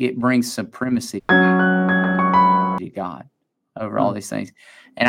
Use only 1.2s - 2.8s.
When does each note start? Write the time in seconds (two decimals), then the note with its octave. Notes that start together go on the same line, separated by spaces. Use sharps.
1.29 F#3 C#4 G#6
1.59 F#6
1.89 G#6
2.04 G#6
2.19 C#6
2.34 B5